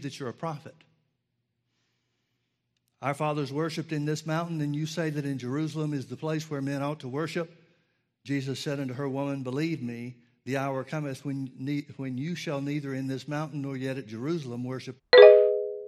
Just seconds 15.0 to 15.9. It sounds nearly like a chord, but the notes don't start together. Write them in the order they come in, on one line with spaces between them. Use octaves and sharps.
B4 G#4 D#5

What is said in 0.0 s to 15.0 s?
that you're a prophet. Our fathers worshiped in this mountain, and you say that in Jerusalem is the place where men ought to worship. Jesus said unto her, Woman, believe me, the hour cometh when, ne- when you shall neither in this mountain nor yet at Jerusalem worship